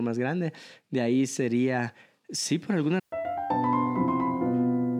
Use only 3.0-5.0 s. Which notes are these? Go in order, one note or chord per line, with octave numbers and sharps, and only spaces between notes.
E5
F5
G5
B2 B3 D4 A5
B5
C6
C3 F3 C4 E4 B5
C6
B5
B2 B3 F4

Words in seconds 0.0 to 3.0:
más grande. De ahí sería, sí, por alguna